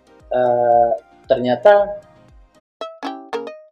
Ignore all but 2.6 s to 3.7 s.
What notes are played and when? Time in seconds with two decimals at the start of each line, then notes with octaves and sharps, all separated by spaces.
2.81 E5
3.03 C#4 E4 G4
3.33 C#3 A#3 A#4
3.47 D#5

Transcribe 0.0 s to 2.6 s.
eh, ternyata